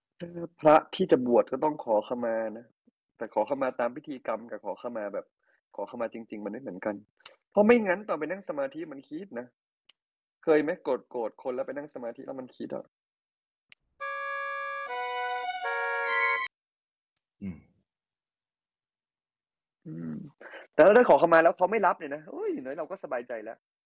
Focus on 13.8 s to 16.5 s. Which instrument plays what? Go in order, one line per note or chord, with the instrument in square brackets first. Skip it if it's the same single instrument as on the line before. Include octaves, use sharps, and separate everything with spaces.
[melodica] C#5 D6
[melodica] B4 [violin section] F#5
[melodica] A#4 C#5
[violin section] C6 B6 C#7